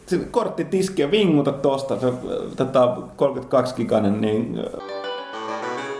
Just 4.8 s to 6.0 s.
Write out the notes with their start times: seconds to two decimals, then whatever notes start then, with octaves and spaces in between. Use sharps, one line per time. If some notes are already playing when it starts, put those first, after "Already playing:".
Already playing: G2 G4
4.89 D5
5.04 B4
5.18 C#4
5.33 A2 G4
5.48 A2 D5
5.62 B2 B4
5.77 C#3 C#4